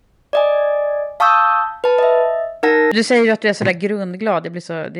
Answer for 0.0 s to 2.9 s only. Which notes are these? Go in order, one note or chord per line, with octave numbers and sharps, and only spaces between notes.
D5 D#5 G#5
F5 A5 C#6 D#6 E6 G6
B4 A5
D#5 E5
D#4 A#4 F#5 A5 A#6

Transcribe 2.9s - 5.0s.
du säger ju att du är sådär grundglad, det, blir så, det